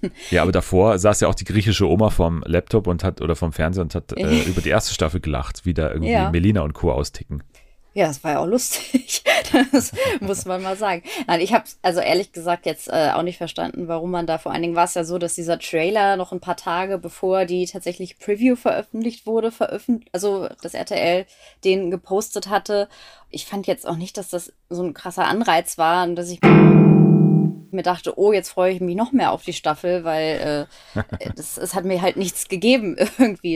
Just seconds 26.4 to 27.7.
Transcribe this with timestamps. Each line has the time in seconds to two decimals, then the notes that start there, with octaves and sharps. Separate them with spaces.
26.43 D#3 E3 G3 A3 F4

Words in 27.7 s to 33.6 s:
mir dachte, oh, jetzt freue ich mich noch mehr auf die Staffel, weil äh, das, es hat mir halt nichts gegeben irgendwie.